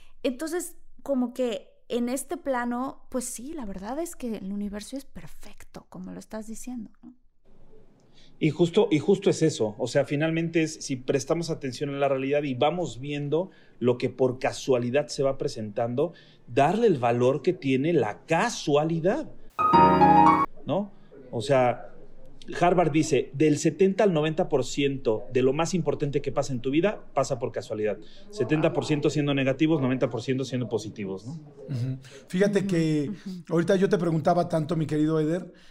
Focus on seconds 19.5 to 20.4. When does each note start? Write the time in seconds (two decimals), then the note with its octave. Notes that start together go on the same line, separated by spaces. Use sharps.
19.59 D#6
19.72 D#2 D#3 F#3 C#4 A#5
20.01 G#5
20.16 A#5
20.26 C#6